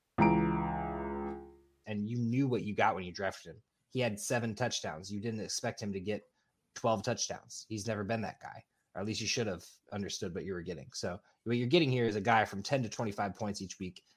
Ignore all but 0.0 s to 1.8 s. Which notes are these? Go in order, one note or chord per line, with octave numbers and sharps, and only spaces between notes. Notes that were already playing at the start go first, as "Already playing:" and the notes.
C#2 E3 A#5 D7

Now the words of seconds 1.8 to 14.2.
And you knew what you got when you drafted him. He had seven touchdowns. You didn't expect him to get 12 touchdowns. He's never been that guy, or at least you should have understood what you were getting. So, what you're getting here is a guy from 10 to 25 points each week,